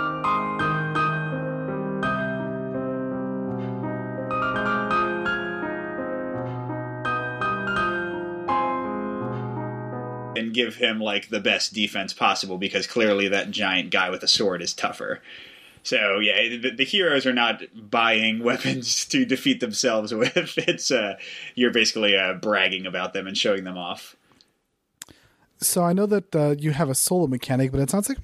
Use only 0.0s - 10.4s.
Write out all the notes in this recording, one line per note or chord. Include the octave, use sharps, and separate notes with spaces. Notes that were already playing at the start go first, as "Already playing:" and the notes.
Already playing: D#3 C4 D#4 D6 F6
G#3 C6 D#6
D#3 D#6 G6
D#3 D#6 G6
C4
G3
C3 D#6 G6
D#4
C4
G3
B2
D#4
C4
D#6
D6 F6
G#3 G6
D6 F6
F3 D#6 G6
F3 F6 G#6
D#4
C4
B2
D#4
B3 D#6 G6
G3 D#6 G6
F6
F3 D#6 G6
D#4
C4 G#5 C6
G#3
B2
D#4
B3